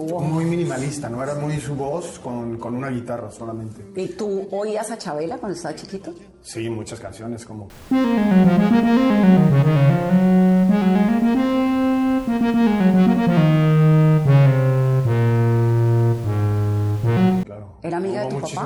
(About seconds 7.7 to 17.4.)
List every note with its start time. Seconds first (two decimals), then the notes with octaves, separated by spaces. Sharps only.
7.91 C4
8.04 A#3
8.17 G#3
8.31 F#3
8.44 F3
8.57 G#3
8.71 A#3
8.83 A#3
8.97 C4
9.10 G#3
9.23 F#3
9.37 D#3
9.50 C#3
9.62 D#3
9.76 C#3
9.90 F3
10.10 F#3
10.69 G#3
10.82 F#3
10.95 G#3
11.08 A#3
11.22 A#3
11.35 C4
12.27 A#3
12.41 A#3
12.54 A#3
12.67 G#3
12.80 F#3
12.94 F#3
13.07 A#3
13.17 A#3
13.27 F3
13.37 D#3
14.25 C#3
14.46 C3
15.05 A#2
16.24 G#2
17.03 A#2
17.17 F#3